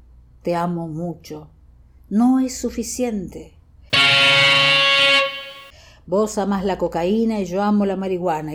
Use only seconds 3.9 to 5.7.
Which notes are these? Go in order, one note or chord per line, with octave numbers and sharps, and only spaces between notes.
C#5 F5